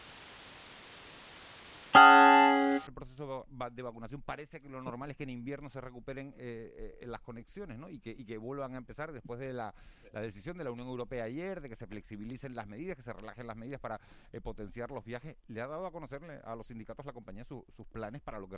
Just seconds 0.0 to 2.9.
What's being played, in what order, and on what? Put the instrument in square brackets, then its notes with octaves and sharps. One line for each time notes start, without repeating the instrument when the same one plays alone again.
[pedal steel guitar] C#4 G#4 F#5 [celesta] G5 D#6 F6 [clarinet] A5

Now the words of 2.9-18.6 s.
el proceso de vacunación parece que lo normal es que en invierno se recuperen eh, eh, las conexiones, ¿no? Y que, y que vuelvan a empezar después de la, decisión de la Unión Europea ayer de que se flexibilicen las medidas, que se relajen las medidas para eh, potenciar los viajes. ¿Le ha dado a conocerle a los sindicatos la compañía sus planes para lo que